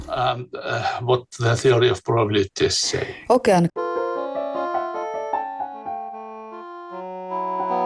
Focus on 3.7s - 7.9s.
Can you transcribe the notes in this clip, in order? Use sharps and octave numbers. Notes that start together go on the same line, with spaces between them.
F4 A4 B4
A#4 C5
C#4 C5 D5
D5 E5
F4 D#5 F5
E5 F#5
A4 D#5 F5
D5 E5
C#4 G5 A5
F#5 G#5
A3
F5 G5
A3
F4
F#3
E4
F#5
B3 F5 G5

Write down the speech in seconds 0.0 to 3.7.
Um, uh, Okeāna